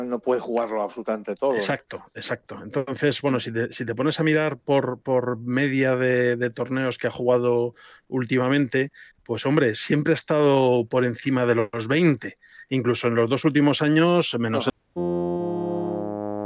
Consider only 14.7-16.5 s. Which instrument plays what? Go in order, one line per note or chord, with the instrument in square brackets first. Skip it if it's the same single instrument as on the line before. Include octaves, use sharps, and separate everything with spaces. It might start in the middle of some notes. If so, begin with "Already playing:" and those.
[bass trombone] F2 [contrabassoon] F3
[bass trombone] G#2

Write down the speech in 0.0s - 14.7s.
Él no puede jugarlo absolutamente todo. Exacto, exacto. Entonces, bueno, si te, si te pones a mirar por, por media de, de torneos que ha jugado últimamente, pues hombre, siempre ha estado por encima de los 20. Incluso en los dos últimos años, menos Ajá.